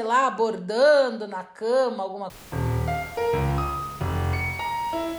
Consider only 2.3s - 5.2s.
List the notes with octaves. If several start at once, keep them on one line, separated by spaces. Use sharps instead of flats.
D#1
F5
A#4
C#2
D#6
F1
C#7
A#5
E4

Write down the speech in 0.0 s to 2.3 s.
lá, bordando na cama, alguma